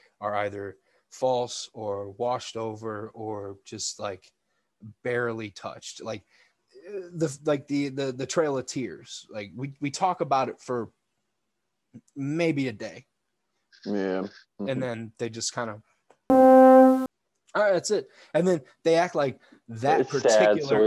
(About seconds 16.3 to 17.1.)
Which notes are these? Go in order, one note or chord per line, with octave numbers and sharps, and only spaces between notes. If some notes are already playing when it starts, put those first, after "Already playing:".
Already playing: C4